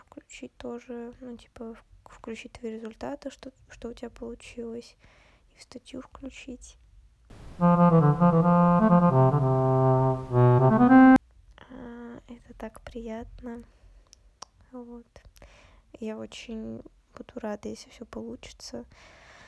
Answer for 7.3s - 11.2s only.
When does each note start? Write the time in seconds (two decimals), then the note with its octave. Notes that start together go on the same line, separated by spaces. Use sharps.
7.61 F3
7.76 F3
7.91 E3
8.01 D3
8.21 F3
8.32 E3
8.42 F3
8.80 A3
8.90 F3
9.00 F3
9.11 C3
9.31 D3
9.40 C3
10.29 B2
10.60 C3
10.70 A3
10.79 B3
10.89 C4